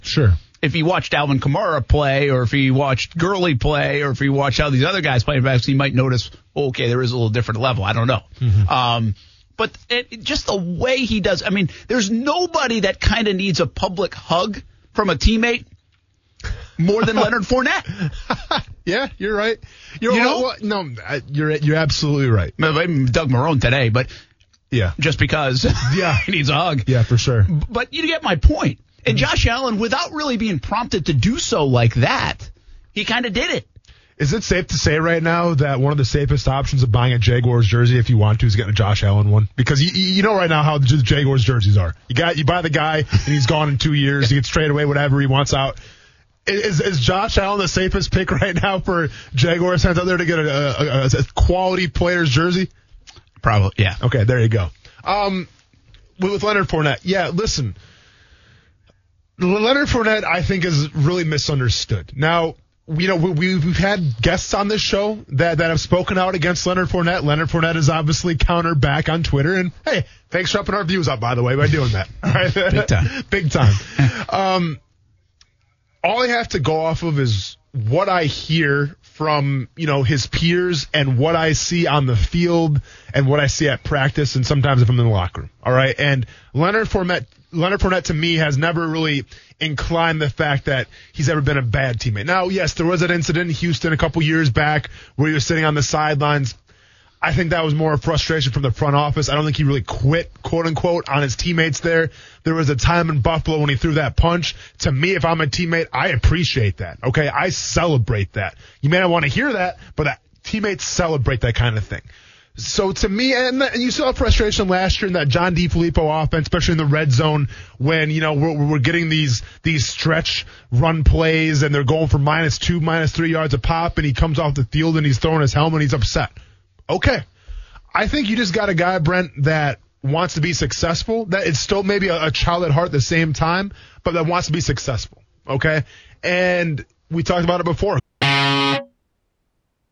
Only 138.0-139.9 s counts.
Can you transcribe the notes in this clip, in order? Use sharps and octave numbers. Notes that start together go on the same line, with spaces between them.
C#3